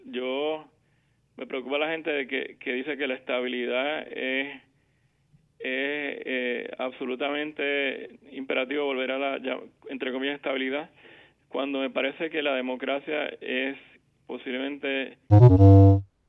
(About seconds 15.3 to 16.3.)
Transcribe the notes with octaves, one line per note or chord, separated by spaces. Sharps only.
G#2
B2
F#2
G2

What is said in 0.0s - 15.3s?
Yo me preocupa la gente de que, dice que la estabilidad es, eh, absolutamente imperativo volver a la, entre comillas, estabilidad, cuando me parece que la democracia es posiblemente